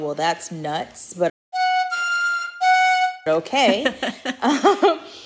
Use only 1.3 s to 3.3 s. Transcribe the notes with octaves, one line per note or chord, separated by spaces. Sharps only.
F#5
F6
F#5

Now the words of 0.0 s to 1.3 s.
well, that's nuts, but